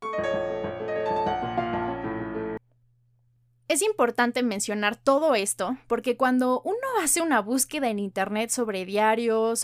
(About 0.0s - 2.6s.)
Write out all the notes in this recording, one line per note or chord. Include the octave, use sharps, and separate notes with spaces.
A3 C#6
D#5
A#1
C#5
A#1
A3
A#1
A3
D#5
A3 C#5
A5
A#1
A5
A#1 F#5
A#2
A#2 F5
A#1 A5
C#4
A2
A2
A3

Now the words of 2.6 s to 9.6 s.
Es importante mencionar todo esto porque cuando uno hace una búsqueda en Internet sobre diarios